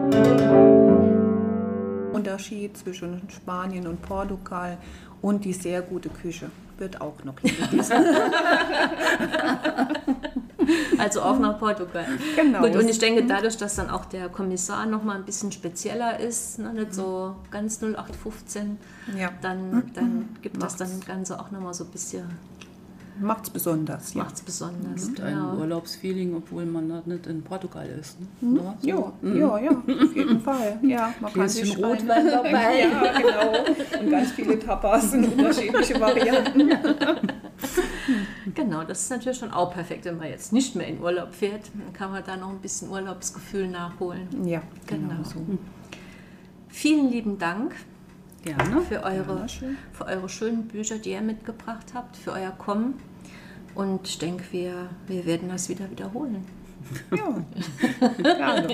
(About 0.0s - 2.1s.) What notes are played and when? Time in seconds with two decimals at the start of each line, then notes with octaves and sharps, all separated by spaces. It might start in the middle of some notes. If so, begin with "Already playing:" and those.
Already playing: C#3 G3 C#4 G4
0.12 C#3 A3
0.24 B3
0.38 A3
0.49 G3 C#4 G4
0.88 G2